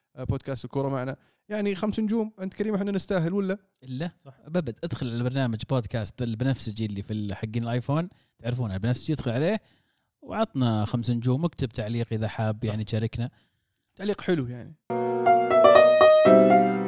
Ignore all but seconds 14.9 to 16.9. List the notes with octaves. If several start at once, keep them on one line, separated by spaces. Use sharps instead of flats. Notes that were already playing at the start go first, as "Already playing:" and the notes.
Already playing: B2 F#3 A#3
F5
E5
D5
D#5
D#5
B2 G3 C4 D#4 E5
F5